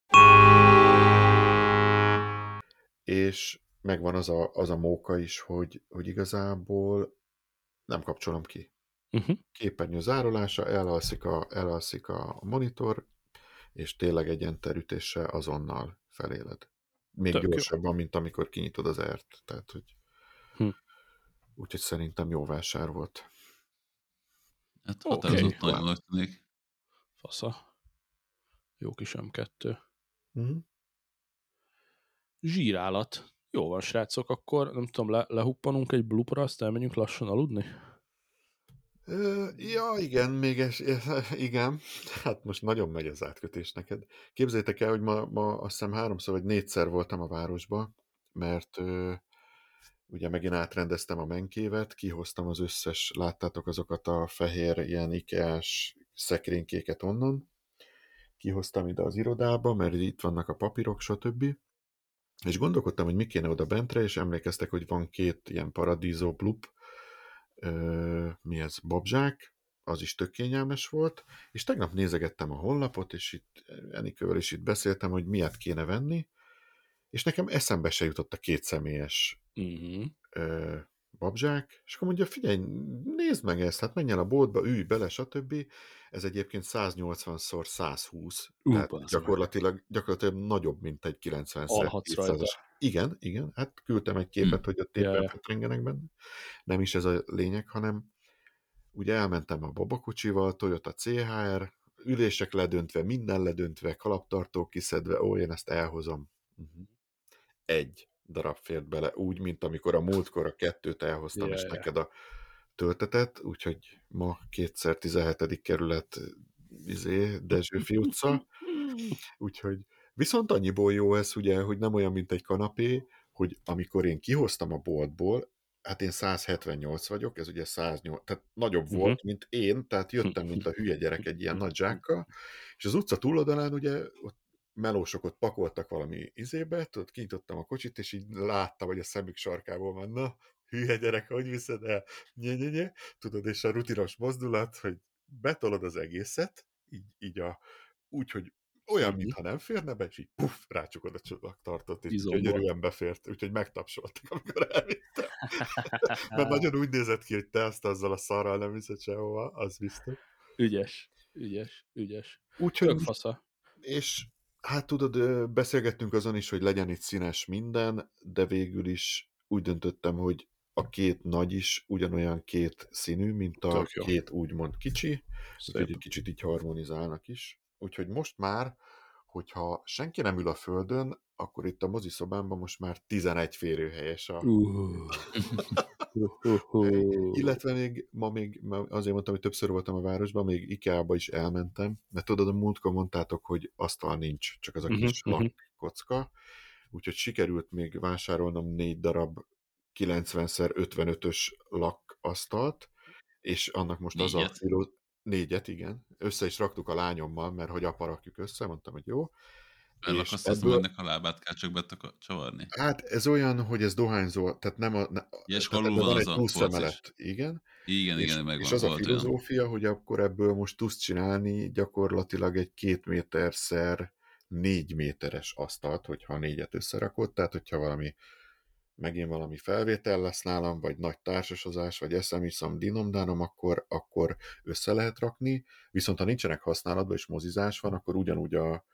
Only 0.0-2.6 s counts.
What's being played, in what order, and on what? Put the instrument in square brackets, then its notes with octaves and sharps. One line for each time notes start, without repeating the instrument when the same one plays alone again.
[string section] G#1 G4 [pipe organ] G#2 [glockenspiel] C#6 D#7 E7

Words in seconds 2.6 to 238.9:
és megvan az a, az a móka is, hogy, hogy igazából nem kapcsolom ki. Uh-huh. képernyő zárolása, elalszik a, elalszik a monitor, és tényleg egy enter ütéssel azonnal feléled. Még Tök jó. gyorsabban, mint amikor kinyitod az ert. Tehát, hogy Hm. Úgyhogy szerintem jó vásár volt. Hát határozott nagyon tűnik. Fasza. Jó kis M2. Uh-huh. Zsírálat. Jó van, srácok, akkor nem tudom, le, lehuppanunk egy blupra, azt elmenjünk lassan aludni? Ja, igen, még ez, igen. Hát most nagyon megy az átkötés neked. Képzeljétek el, hogy ma, ma azt hiszem háromszor vagy négyszer voltam a városba, mert ugye megint átrendeztem a menkévet, kihoztam az összes, láttátok azokat a fehér ilyen ikeás szekrénykéket onnan, kihoztam ide az irodába, mert itt vannak a papírok, stb. És gondolkodtam, hogy mi kéne oda bentre, és emlékeztek, hogy van két ilyen paradízó blup, mi ez, babzsák, az is tök kényelmes volt, és tegnap nézegettem a honlapot, és itt Enikővel is itt beszéltem, hogy miért kéne venni, és nekem eszembe se jutott a két személyes Uh-huh. ö, babzsák, és akkor mondja, figyelj, nézd meg ezt, hát menj el a boltba, ülj bele, stb. Ez egyébként 180x 120, Ú, tehát meg. gyakorlatilag, gyakorlatilag nagyobb, mint egy 90 Alhatsz rajta. Igen, igen, hát küldtem egy képet, hogy ott Ja, éppen ja. fetrengenek benne. Nem is ez a lényeg, hanem ugye elmentem a babakocsival, Toyota CHR, ülések ledöntve, minden ledöntve, kalaptartó kiszedve, ó, én ezt elhozom. Uh-huh. Egy darab fért bele, úgy, mint amikor a múltkor a kettőt elhoztam, Ja, és ja. neked a töltetet, úgyhogy ma kétszer 17. kerület izé, Dezsőfi utca, úgyhogy viszont annyiból jó ez, ugye, hogy nem olyan, mint egy kanapé, hogy amikor én kihoztam a boltból, hát én 178 vagyok, ez ugye 108, tehát nagyobb Mhm. volt, mint én, tehát jöttem, mint a hülye gyerek egy ilyen nagy zsákkal, és az utca túloldalán ugye ott melósok ott pakoltak valami izébe, tudod, kinyitottam a kocsit, és így láttam, hogy a szemük sarkából van, na, hülye gyerek, hogy viszed el? Nye, nye, nye. Tudod, és a rutinos mozdulat, hogy betolod az egészet, így, így a, úgy, hogy olyan, mintha nem férne be, és így puff, rácsukod a csomagtartót, és Izomból. gyönyörűen befért, úgyhogy megtapsoltak, amikor elvittem. Mert nagyon úgy nézett ki, hogy te azt azzal a szarral nem viszed sehova, az biztos. Ügyes, ügyes, ügyes. Úgyhogy, Tök fasza. és hát tudod, beszélgettünk azon is, hogy legyen itt színes minden, de végül is úgy döntöttem, hogy a két nagy is ugyanolyan két színű, mint a két úgymond kicsi, úgyhogy egy kicsit így harmonizálnak is. Úgyhogy most már, hogyha senki nem ül a földön, akkor itt a moziszobámban most már 11 férőhelyes a... Uh. Illetve még ma még, azért mondtam, hogy többször voltam a városban, még IKEA-ba is elmentem, mert tudod, a múltkor mondtátok, hogy asztal nincs, csak az a Mhm, kis mhm. lakkocka, úgyhogy sikerült még vásárolnom négy darab 90x55-ös lakkasztalt, és annak most az a Négyet? filó... Négyet, igen. Össze is raktuk a lányommal, mert hogy apa rakjuk össze, mondtam, hogy jó. Belakasztasztom ebből- ennek a lábát, kell csak betacsavarni. Hát ez olyan, hogy ez dohányzó, tehát nem a... Ne, Ja, és tehát ebben van egy plusz emelet, igen. Igen, és, igen, megvan. és az a volt olyan. filozófia, hogy akkor ebből most tudsz csinálni gyakorlatilag egy két méterszer négy méteres asztalt, hogyha négyet összerakod, tehát hogyha valami megint valami felvétel lesz nálam, vagy nagy társasozás, vagy eszem, iszom, dinomdánom, akkor, akkor össze lehet rakni, viszont ha nincsenek használatban és mozizás van, akkor ugyanúgy a,